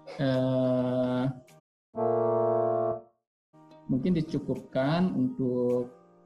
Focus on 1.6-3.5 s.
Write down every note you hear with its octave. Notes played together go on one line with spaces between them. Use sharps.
A#2 A3 A#3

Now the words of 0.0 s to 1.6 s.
uh,